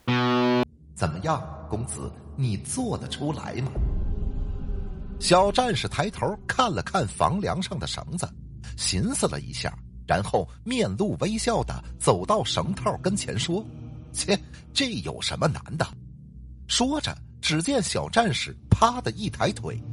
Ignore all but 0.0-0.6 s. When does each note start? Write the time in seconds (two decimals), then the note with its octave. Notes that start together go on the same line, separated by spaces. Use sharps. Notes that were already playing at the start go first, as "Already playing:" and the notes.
0.08 B2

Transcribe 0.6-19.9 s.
：“怎么样，公子，你做得出来吗？”小战士抬头看了看房梁上的绳子，寻思了一下，然后面露微笑的走到绳套跟前说：“切，这有什么难的？”说着，只见小战士啪的一抬腿，